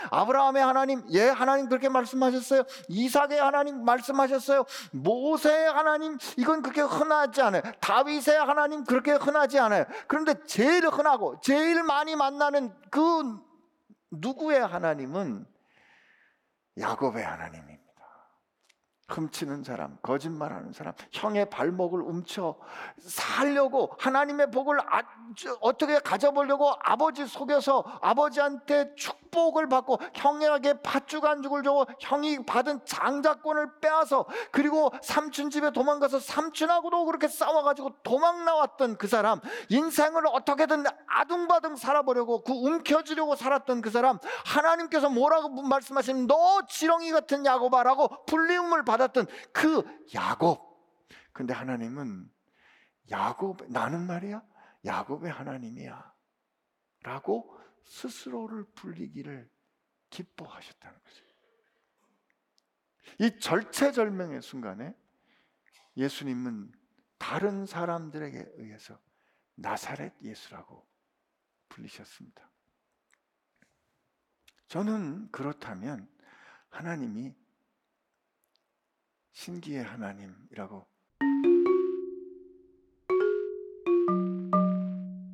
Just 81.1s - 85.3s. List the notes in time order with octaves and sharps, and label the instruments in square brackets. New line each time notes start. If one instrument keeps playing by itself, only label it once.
[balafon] C#4
F4
F#4
F#4
G#4
F4
F#3
F#3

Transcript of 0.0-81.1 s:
아브라함의 하나님, 예, 하나님 그렇게 말씀하셨어요. 이삭의 하나님 말씀하셨어요. 모세의 하나님, 이건 그렇게 흔하지 않아요. 다윗의 하나님 그렇게 흔하지 않아요. 그런데 제일 흔하고 제일 많이 만나는 그 누구의 하나님은 야곱의 하나님입니다. 훔치는 사람, 거짓말하는 사람, 형의 발목을 움쳐 살려고 하나님의 복을 아, 어떻게 가져보려고 아버지 속여서 아버지한테 축복을 받고 형에게 팥죽 안죽을 주고 형이 받은 장자권을 빼앗아 그리고 삼촌 집에 도망가서 삼촌하고도 그렇게 싸워가지고 도망 나왔던 그 사람 인생을 어떻게든 아둥바둥 살아보려고 그 움켜쥐려고 살았던 그 사람 하나님께서 뭐라고 말씀하시면 너 지렁이 같은 야곱아라고 불리움을 받 받았던 그 야곱. 근데 하나님은 야곱, 나는 말이야? 야곱의 하나님이야. 라고 스스로를 불리기를 기뻐하셨다는 거죠. 이 절체절명의 순간에 예수님은 다른 사람들에게 의해서 나사렛 예수라고 불리셨습니다. 저는 그렇다면 하나님이 신기의 하나님이라고